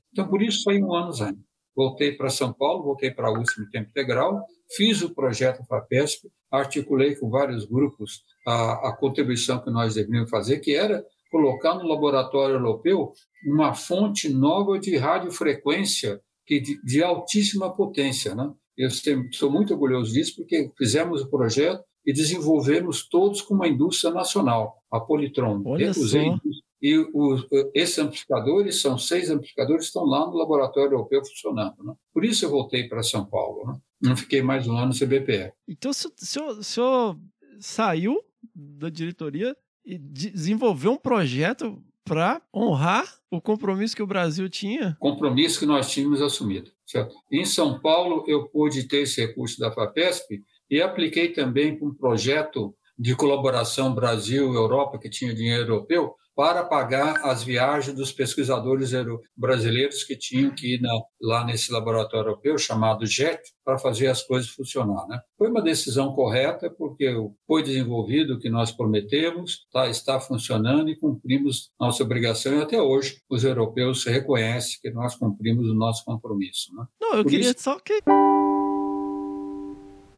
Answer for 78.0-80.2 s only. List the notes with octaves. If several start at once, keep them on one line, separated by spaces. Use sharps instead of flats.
D4 G4 G5 B5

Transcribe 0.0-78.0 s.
Então por isso saí um ano antes. Voltei para São Paulo, voltei para a USP no tempo integral, fiz o projeto FAPESP, articulei com vários grupos a, a contribuição que nós devíamos fazer, que era colocar no laboratório europeu uma fonte nova de radiofrequência que de, de altíssima potência. Né? Eu sou muito orgulhoso disso, porque fizemos o projeto e desenvolvemos todos com uma indústria nacional, a Politron. Olha só. E os, esses amplificadores, são seis amplificadores, estão lá no laboratório europeu funcionando. Né? Por isso eu voltei para São Paulo. Né? Não fiquei mais um ano no CBPE. Então o senhor, o senhor saiu da diretoria e desenvolveu um projeto para honrar o compromisso que o Brasil tinha? Compromisso que nós tínhamos assumido. Certo? Em São Paulo, eu pude ter esse recurso da FAPESP e apliquei também para um projeto de colaboração Brasil-Europa, que tinha dinheiro europeu, para pagar as viagens dos pesquisadores brasileiros que tinham que ir na, lá nesse laboratório europeu chamado JET para fazer as coisas funcionar. Né? Foi uma decisão correta porque foi desenvolvido o que nós prometemos, tá, está funcionando e cumprimos nossa obrigação e até hoje os europeus reconhecem que nós cumprimos o nosso compromisso. Né? Não, eu Por queria isso... só que